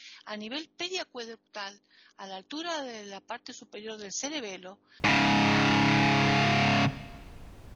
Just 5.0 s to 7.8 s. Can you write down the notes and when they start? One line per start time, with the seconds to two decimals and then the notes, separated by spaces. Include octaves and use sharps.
5.04 G#2 C#3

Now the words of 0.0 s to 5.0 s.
a nivel periacueductal, a la altura de la parte superior del cerebelo,